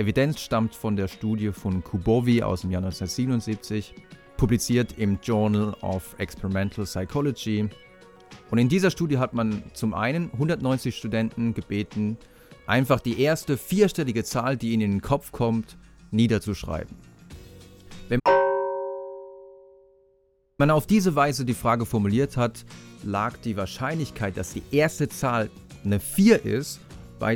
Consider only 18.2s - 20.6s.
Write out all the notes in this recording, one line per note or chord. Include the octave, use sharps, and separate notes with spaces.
G4 C#5 G5 A#5 B5